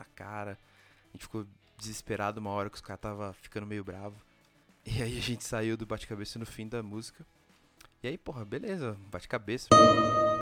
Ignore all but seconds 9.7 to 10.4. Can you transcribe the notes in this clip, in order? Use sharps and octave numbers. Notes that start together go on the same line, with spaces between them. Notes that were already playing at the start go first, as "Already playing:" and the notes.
D#5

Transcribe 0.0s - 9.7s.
cara. A gente ficou desesperado uma hora que os caras tava ficando meio bravo. E aí a gente saiu do bate-cabeça no fim da música. E aí, porra, beleza, bate-cabeça,